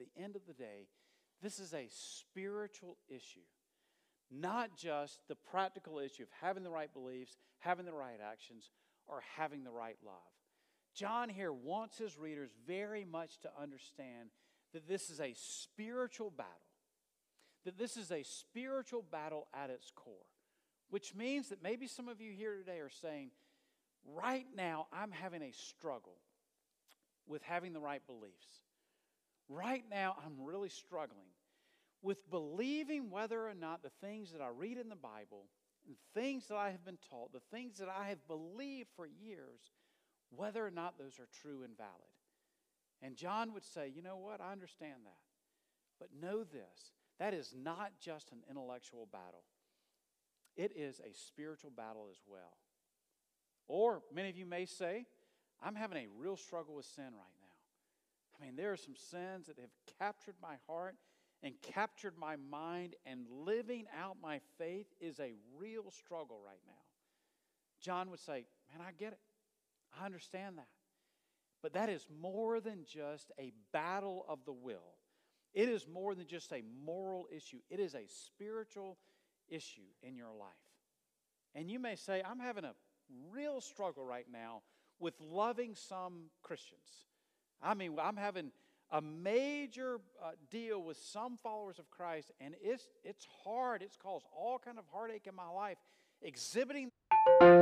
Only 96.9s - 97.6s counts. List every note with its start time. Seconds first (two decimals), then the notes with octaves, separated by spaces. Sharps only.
97.11 A5
97.26 C5
97.41 F3 F4 C5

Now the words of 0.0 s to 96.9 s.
the end of the day, this is a spiritual issue, not just the practical issue of having the right beliefs, having the right actions, or having the right love. John here wants his readers very much to understand that this is a spiritual battle, that this is a spiritual battle at its core, which means that maybe some of you here today are saying, right now I'm having a struggle with having the right beliefs. Right now, I'm really struggling with believing whether or not the things that I read in the Bible, the things that I have been taught, the things that I have believed for years, whether or not those are true and valid. And John would say, you know what? I understand that. But know this that is not just an intellectual battle, it is a spiritual battle as well. Or many of you may say, I'm having a real struggle with sin right now. I mean, there are some sins that have captured my heart and captured my mind, and living out my faith is a real struggle right now. John would say, Man, I get it. I understand that. But that is more than just a battle of the will. It is more than just a moral issue. It is a spiritual issue in your life. And you may say, I'm having a real struggle right now with loving some Christians. I mean, I'm having a major uh, deal with some followers of Christ, and it's, it's hard. It's caused all kind of heartache in my life. Exhibiting